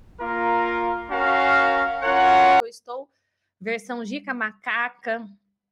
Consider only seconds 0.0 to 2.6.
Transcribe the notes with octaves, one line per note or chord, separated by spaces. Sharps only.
A#3 F4 A#4
C#4 F#4 A#4 F5
C#4 F4 A#4 C#5 F#5